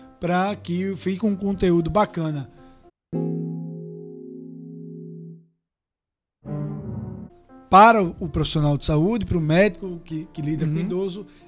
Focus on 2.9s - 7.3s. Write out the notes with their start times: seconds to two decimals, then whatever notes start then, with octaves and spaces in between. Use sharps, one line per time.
3.13 E3 A#3 C4 F#4 G#4
6.44 A#1 D3 D#3 G3 G#3
6.77 D2 G#2 B2 F#3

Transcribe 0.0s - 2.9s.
para que fique um conteúdo bacana